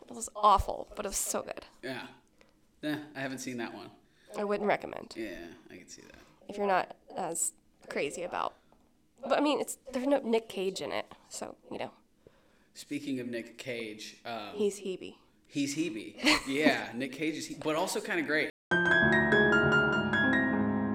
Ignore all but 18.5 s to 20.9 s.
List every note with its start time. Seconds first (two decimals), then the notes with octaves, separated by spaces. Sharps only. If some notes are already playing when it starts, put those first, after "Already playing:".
18.71 F3 G6
18.86 G6
18.91 G#6
19.02 D2
19.12 A#6
19.32 G#3 G#6
19.52 F6
19.63 D2
19.72 F6
19.92 G#2 F6
20.13 G#6
20.23 C4
20.33 A#6
20.53 G#2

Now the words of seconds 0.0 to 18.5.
It was awful, but it was so good. yeah. Yeah, I haven't seen that one. I wouldn't recommend Yeah, I can see that. if you're not as crazy about. But I mean, it's there's no Nick Cage in it, so you know Speaking of Nick Cage, um, he's Hebe. he's Hebe. Yeah, Nick Cage is, he, but also kind of great.